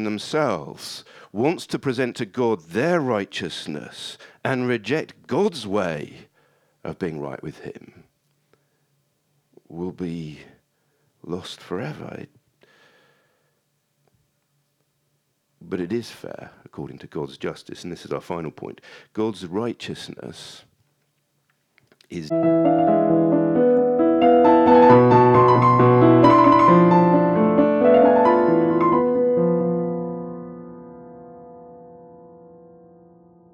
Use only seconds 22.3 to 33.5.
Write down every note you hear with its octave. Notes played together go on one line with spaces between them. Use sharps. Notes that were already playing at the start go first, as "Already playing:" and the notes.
Already playing: E3 E5
E3 E5
D4 F5
F5
G#3 E5
E3
D4
B3
B3
E4
B3 F5
E4 A5
B3 A5
G#5
A5
B2 B5
B2 A5
B2 C6
B5
B2
C6
B2
E4
D4 B5
C6
B5
D4 C6
B5
C6
F3 B5
F3 A5
D4
A3
D4
B3 E5
F5
D4 G#5
A5
F4 B5
E3
F4
C6
B3 B5
B3
F3
F3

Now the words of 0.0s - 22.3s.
themselves, wants to present to God their righteousness, and reject God's way of being right with Him, will be lost forever. It But it is fair according to God's justice, and this is our final point. God's righteousness is